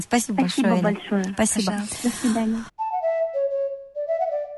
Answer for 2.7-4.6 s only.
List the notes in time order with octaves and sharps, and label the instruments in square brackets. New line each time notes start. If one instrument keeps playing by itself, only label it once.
[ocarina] A5
F#5
E5
C#5
C#5
D5
E5
F#5
E5
D5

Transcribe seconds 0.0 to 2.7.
Спасибо, Спасибо большое, большое. Спасибо. Пожалуйста. До свидания.